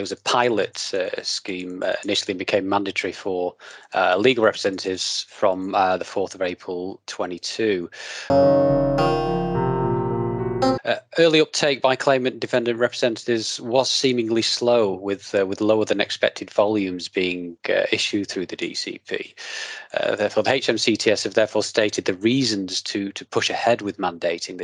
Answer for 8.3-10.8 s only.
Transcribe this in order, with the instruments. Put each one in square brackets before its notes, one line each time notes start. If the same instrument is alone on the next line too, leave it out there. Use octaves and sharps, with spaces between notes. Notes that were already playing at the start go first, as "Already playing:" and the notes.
Already playing: [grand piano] F#2 [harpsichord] C#3
[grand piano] D#3
F#1
[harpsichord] D#3 [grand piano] F4
[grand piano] F3
C3
A#2
A#2
F#4
[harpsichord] C4